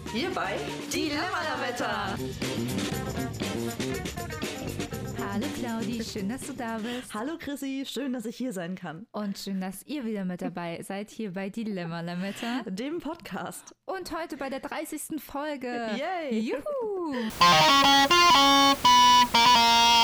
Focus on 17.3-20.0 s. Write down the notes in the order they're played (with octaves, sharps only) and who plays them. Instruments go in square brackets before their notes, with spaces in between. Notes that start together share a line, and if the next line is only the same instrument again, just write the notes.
[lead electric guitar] F3
D#3
D#4
C#4
C#4
F4
B3
C#4
B3
A#3
B3
A#3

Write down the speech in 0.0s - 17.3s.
hier bei Dilemma-Wetter. Hallo Claudi, schön, dass du da bist. Hallo Chrissy, schön, dass ich hier sein kann. Und schön, dass ihr wieder mit dabei seid hier bei Dilemma Lametta. Dem Podcast. Und heute bei der 30. Folge. Yay! Juhu!